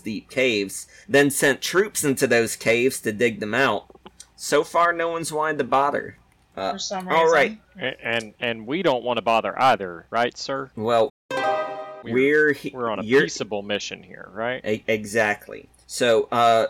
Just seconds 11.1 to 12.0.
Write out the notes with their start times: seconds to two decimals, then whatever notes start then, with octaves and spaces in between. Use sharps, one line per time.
11.31 C5
11.37 G4
11.43 D#5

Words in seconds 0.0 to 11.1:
deep caves, then sent troops into those caves to dig them out. So far, no one's wanted to bother. Uh, for some reason. all right. A- And and we don't want to bother either, right, sir? Well,